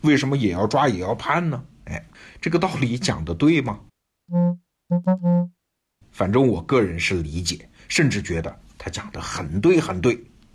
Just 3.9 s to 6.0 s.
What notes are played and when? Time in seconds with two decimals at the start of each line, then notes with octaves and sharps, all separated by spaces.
4.31 F3
4.91 F3
5.07 F#3
5.22 F3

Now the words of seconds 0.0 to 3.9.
为什么也要抓也要判呢？哎，这个道理讲的对吗？